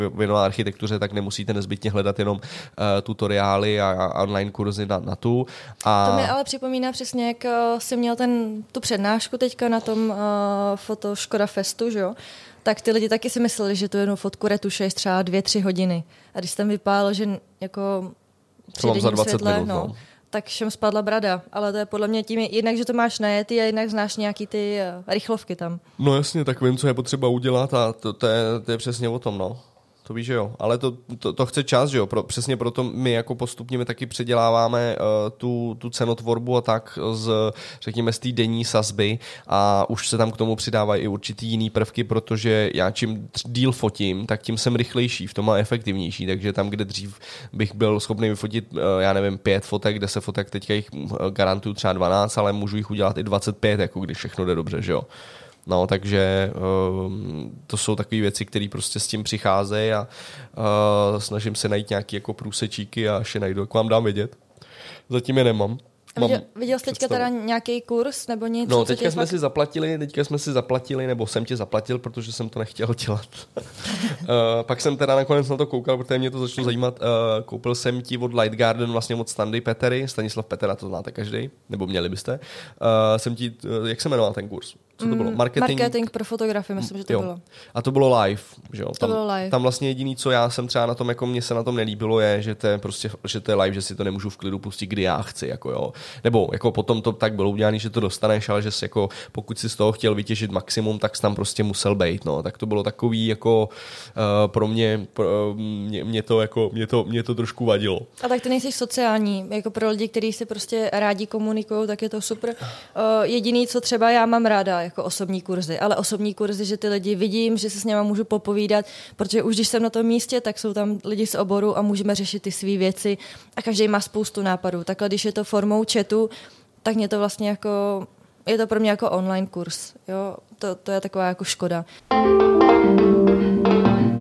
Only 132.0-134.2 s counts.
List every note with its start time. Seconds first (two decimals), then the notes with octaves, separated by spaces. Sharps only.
132.11 A3 C4
132.25 G4
132.40 A3 G4
132.54 E4
132.61 C4
132.68 A#3 G4
132.84 G3
132.98 G3 A3
133.13 G3
133.27 A#3 F4
133.41 G3
133.57 G3
133.65 A#3
133.71 A3 F4
133.85 A#2 G3
134.00 A#2